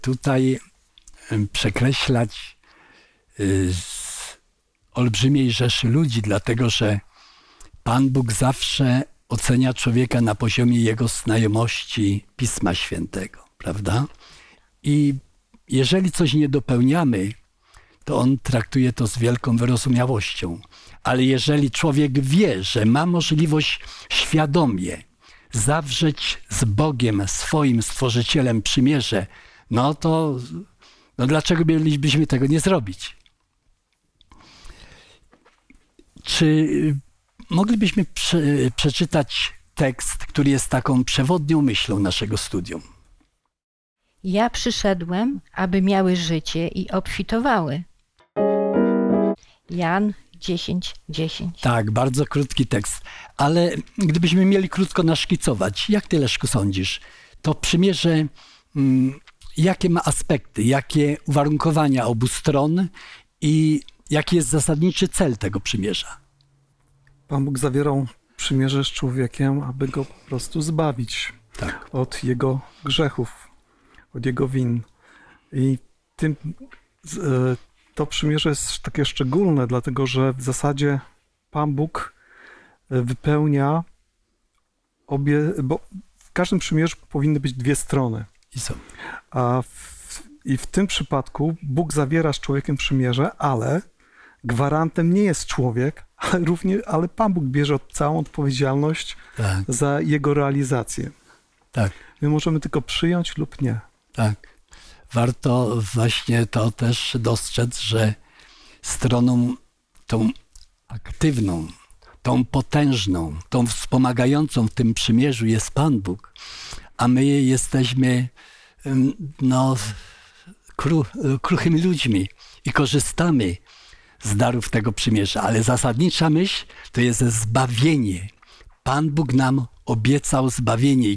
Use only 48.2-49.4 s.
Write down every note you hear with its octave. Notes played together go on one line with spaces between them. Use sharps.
G3 C#4 G#4 D#5
G3 B3 E4 A#4
G3 B3 E4 G#4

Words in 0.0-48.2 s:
tutaj przekreślać y, olbrzymiej rzeszy ludzi, dlatego że Pan Bóg zawsze ocenia człowieka na poziomie jego znajomości Pisma Świętego, prawda? I jeżeli coś nie dopełniamy, to on traktuje to z wielką wyrozumiałością. Ale jeżeli człowiek wie, że ma możliwość świadomie zawrzeć z Bogiem, swoim stworzycielem przymierze, no to no dlaczego mielibyśmy tego nie zrobić? Czy moglibyśmy prze, przeczytać tekst, który jest taką przewodnią myślą naszego studium? Ja przyszedłem, aby miały życie i obfitowały.